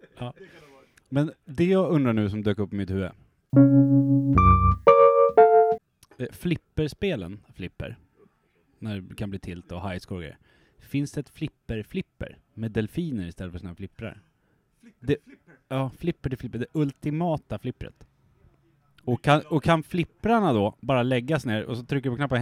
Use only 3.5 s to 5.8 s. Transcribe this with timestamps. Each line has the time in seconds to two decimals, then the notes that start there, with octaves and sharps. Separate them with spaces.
3.53 C3 C#4
4.35 C2 F#2 D6
4.87 A#4 C#5 D6
5.38 A4 F5